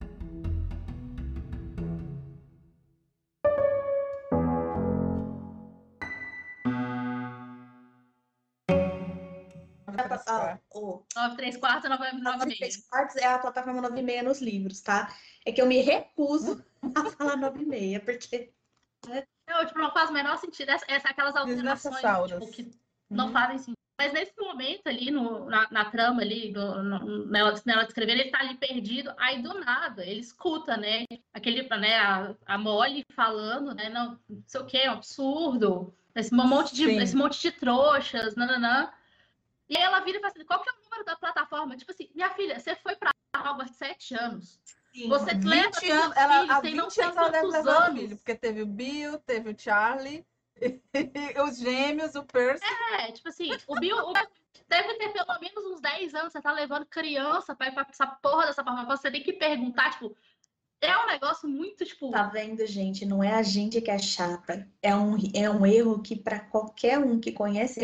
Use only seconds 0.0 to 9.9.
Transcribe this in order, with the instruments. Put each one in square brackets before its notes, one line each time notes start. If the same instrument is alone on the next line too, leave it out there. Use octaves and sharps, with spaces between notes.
[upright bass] G#3
E3
E1
D#2
B2
C2
D1
A1
E2
C#3
[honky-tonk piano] D5
C#5
E2
F1
B6
B2
[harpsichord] F#3 C#4